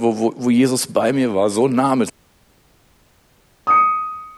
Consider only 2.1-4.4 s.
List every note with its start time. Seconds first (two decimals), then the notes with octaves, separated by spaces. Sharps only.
3.67 D#6 C#7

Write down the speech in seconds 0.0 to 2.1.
wo, wo, wo Jesus bei mir war, so nah mit